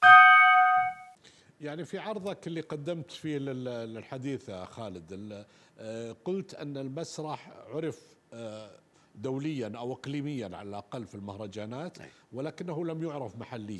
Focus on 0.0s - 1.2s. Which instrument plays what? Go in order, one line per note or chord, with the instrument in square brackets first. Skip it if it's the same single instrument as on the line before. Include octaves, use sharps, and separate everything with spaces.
[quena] F#5 [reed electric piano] D#6 G6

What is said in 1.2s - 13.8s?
يعني في عرضك اللي قدمت فيه للحديث خالد آه، قلت أن المسرح عرف آه، دوليا أو اقليميا على الأقل في المهرجانات ولكنه لم يعرف محليا.